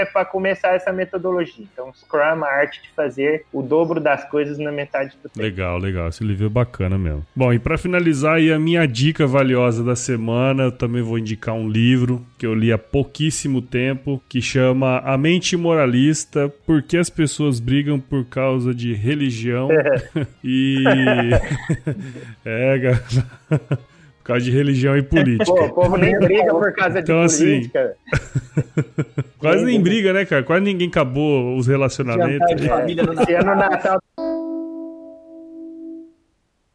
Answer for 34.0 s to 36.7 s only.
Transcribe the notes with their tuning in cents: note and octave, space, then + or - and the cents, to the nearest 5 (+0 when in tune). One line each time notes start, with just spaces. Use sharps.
C#4 +0 E4 -15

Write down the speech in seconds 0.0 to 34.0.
é para começar essa metodologia. Então, Scrum, a arte de fazer o dobro das coisas na metade do tempo. Legal, legal. Esse livro é bacana mesmo. Bom, e para finalizar aí a minha dica valiosa da semana, eu também vou indicar um livro que eu li há pouquíssimo tempo, que chama A Mente Moralista, Por que as pessoas brigam por causa de religião. e é, por causa de religião e política. Pô, o povo nem briga por causa de então, assim, política. Assim, quase nem briga, né, cara? Quase ninguém acabou os relacionamentos. É, esse ano o Natal